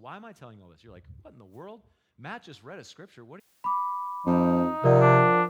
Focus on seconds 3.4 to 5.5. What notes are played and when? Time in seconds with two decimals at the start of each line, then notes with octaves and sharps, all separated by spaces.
3.64 B5 D6
4.26 F2 F3 D#4
4.84 C3 F3 A#4 D5 F#5
5.01 D4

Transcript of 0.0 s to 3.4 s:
why am I telling all this? You're like, what in the world? Matt just read a scripture. What